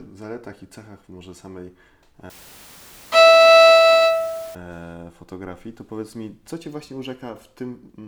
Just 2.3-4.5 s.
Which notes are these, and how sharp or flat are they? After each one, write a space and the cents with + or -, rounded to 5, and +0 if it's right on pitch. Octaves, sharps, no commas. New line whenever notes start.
E5 -5